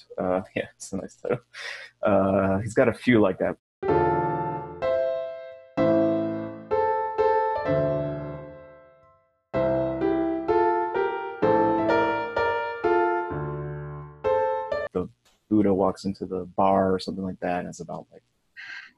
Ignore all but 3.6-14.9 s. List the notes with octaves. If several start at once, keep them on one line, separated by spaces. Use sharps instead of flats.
G4
E1 E2 D3 F4 A4
C5 E5
A1 A2 E3 C5 E5
A4 C5
A4 C5
D5
E1 D2 D3 C5 E5
C2 C3 E3 C5 E5
E4 G4
F4 A4
G4 A#4
A#1 A2 E3 A4 C5
E5
A#4 D5
A#4 D5
F4 A4
D2 D3
A4 C5
D5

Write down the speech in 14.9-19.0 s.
The Buddha walks into the bar or something like that, and it's about like